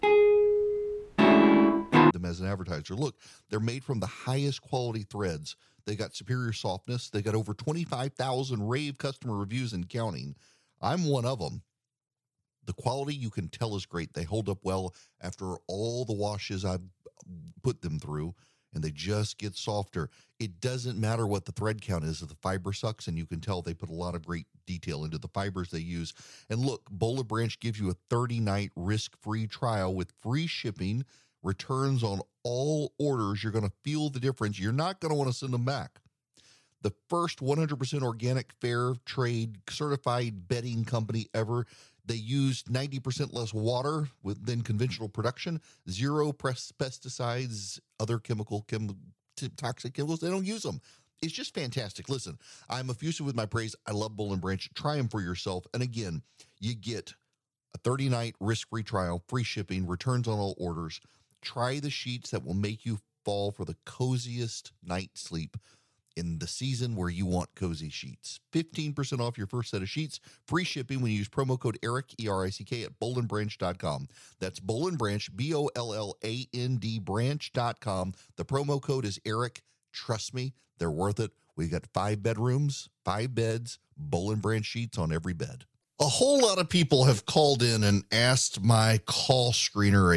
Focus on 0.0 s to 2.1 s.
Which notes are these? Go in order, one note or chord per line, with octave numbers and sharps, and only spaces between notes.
G#4
G#3 A3 C#4 D4 E4 F#4
A#2 D#3 B3 F4 A5 B5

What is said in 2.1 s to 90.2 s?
them as an advertiser. Look, they're made from the highest quality threads. They got superior softness. They got over 25,000 rave customer reviews and counting. I'm one of them. The quality you can tell is great. They hold up well after all the washes I've put them through. And they just get softer. It doesn't matter what the thread count is if the fiber sucks, and you can tell they put a lot of great detail into the fibers they use. And look, Boll and Branch gives you a 30 night risk free trial with free shipping, returns on all orders. You're going to feel the difference. You're not going to want to send them back the first 100% organic fair trade certified bedding company ever they used 90% less water than conventional production, zero pesticides, other chemical, chem, toxic chemicals. They don't use them. It's just fantastic. Listen, I'm effusive with my praise. I love Boll and Branch. Try them for yourself. And again, you get a 30 night risk free trial, free shipping, returns on all orders. Try the sheets that will make you fall for the coziest night sleep in the season where you want cozy sheets. 15% off your first set of sheets, free shipping when you use promo code ERICK, E R I C K, at bollandbranch.com. That's Boll and Branch, B O L L A N D branch.com. The promo code is ERICK. Trust me, they're worth it. We've got five bedrooms, five beds, Boll and Branch sheets on every bed. A whole lot of people have called in and asked my call screener